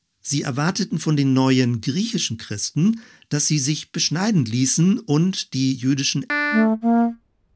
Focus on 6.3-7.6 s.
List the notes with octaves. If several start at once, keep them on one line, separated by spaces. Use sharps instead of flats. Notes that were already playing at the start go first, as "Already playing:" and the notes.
Already playing: D4
A3
A#3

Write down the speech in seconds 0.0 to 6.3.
Sie erwarteten von den neuen griechischen Christen, dass sie sich beschneiden ließen und die jüdischen